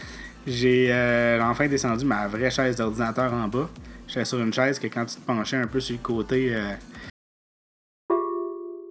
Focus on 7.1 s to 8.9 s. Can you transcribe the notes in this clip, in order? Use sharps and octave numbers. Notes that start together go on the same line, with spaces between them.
F4 G4 G#4 E5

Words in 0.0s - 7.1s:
j'ai euh, enfin descendu ma vraie chaise d'ordinateur en bas. J'étais sur une chaise que quand tu te penchais un peu sur le côté, euh,